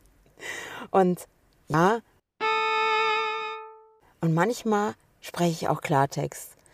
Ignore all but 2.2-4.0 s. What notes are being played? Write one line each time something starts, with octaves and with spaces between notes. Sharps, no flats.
A4 D#6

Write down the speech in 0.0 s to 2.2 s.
Und ja,